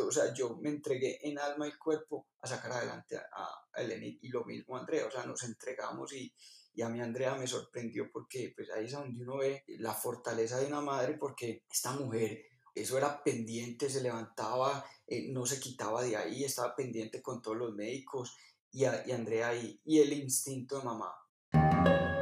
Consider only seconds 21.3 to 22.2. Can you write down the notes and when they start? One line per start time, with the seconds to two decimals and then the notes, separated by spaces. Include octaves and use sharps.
21.54 D#2
21.71 F2
21.86 C#5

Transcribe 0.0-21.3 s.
O sea, yo me entregué en alma y cuerpo a sacar adelante a, a Eleni y lo mismo a Andrea, o sea, nos entregamos y, y a mí Andrea me sorprendió porque pues ahí es donde uno ve la fortaleza de una madre porque esta mujer, eso era pendiente, se levantaba, eh, no se quitaba de ahí, estaba pendiente con todos los médicos y, y Andrea ahí, y el instinto de mamá.